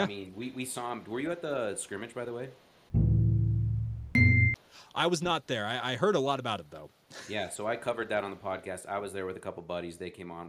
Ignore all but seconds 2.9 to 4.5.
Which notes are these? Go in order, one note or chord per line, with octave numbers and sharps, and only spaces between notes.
C#2 A2 E3
F#2 A#2 B3 C7